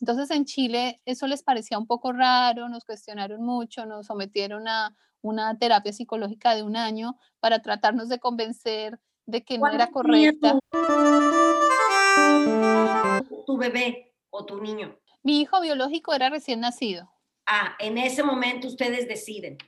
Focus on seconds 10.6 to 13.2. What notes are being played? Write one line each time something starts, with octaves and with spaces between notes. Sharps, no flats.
E4 D5
E5
D4 D5
E5
D5
E5
D5
E4 D5
D5
C5
A4
G4
D4
A3
G4
E4
G4
A4
G3 C5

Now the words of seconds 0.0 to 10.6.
Entonces en Chile eso les parecía un poco raro, nos cuestionaron mucho, nos sometieron a una terapia psicológica de un año para tratarnos de convencer de que no era correcta.